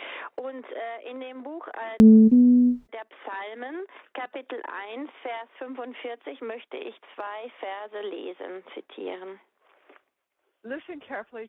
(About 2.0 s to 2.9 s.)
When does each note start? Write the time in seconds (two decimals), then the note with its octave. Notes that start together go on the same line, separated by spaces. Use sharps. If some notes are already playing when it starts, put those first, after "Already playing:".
Already playing: A3
2.31 B3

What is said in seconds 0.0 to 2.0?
Und äh, in dem Buch äh,